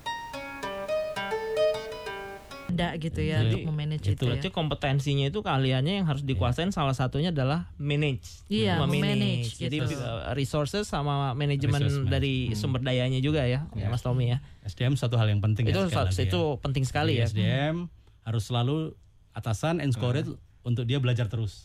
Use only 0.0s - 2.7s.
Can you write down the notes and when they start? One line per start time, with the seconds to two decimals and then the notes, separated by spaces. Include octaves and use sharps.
0.06 A#5
0.34 C#4
0.63 G3
0.88 D#5
1.16 G3
1.31 A4
1.57 D#5
1.74 A3
1.92 B4
2.06 G3
2.51 C#4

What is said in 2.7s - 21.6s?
ada gitu ya Jadi, untuk memanage itu, itu ya. Berarti kompetensinya itu keahliannya yang harus dikuasain salah satunya adalah manage. Iya, Memanage. memanage Jadi gitu. uh, resources sama manajemen dari sumber dayanya juga ya, Mas Tommy ya. SDM satu hal yang penting Itu ya, sekali sa- lagi itu ya. penting sekali Jadi ya. SDM harus selalu atasan encourage untuk dia belajar terus.